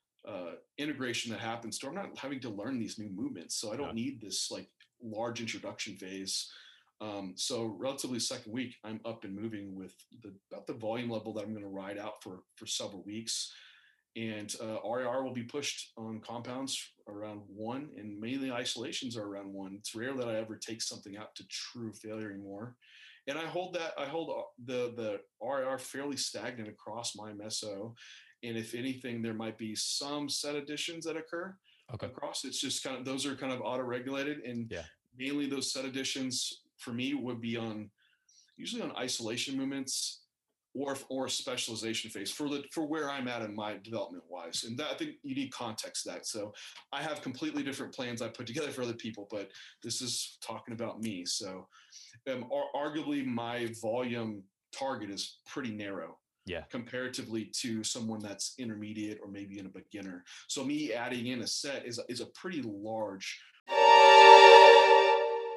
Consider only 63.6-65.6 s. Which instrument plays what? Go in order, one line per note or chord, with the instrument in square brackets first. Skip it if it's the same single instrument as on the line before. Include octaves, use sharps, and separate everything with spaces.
[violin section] G4 A#4 C#5 D5 A5 A#5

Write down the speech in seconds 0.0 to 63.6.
uh, integration that happens so i'm not having to learn these new movements so i don't yeah. need this like large introduction phase um, so relatively second week i'm up and moving with the about the volume level that i'm going to ride out for for several weeks and uh, RIR will be pushed on compounds around one, and mainly isolations are around one. It's rare that I ever take something out to true failure anymore, and I hold that I hold uh, the the RIR fairly stagnant across my meso, and if anything, there might be some set additions that occur okay. across. It's just kind of those are kind of auto regulated, and yeah. mainly those set additions for me would be on usually on isolation movements or or specialization phase for the for where I'm at in my development wise. And that, I think you need context that. So I have completely different plans I put together for other people, but this is talking about me. So um, arguably my volume target is pretty narrow. Yeah. Comparatively to someone that's intermediate or maybe in a beginner. So me adding in a set is is a pretty large